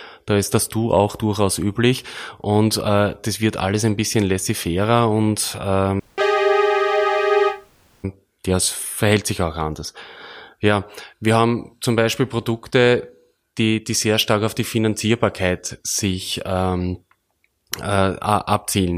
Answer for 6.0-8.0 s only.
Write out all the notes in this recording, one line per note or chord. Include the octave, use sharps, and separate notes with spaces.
G4 G#4 D#5